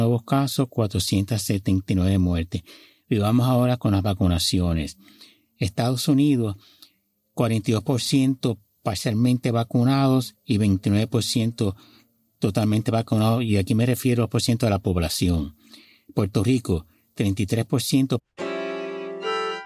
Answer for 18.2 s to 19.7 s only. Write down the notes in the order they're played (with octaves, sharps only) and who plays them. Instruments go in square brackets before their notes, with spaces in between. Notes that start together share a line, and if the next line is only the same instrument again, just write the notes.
[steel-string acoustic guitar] F3 G3 E5 [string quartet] C#4 E4 [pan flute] G4
[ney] A4 [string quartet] G5 B5 F6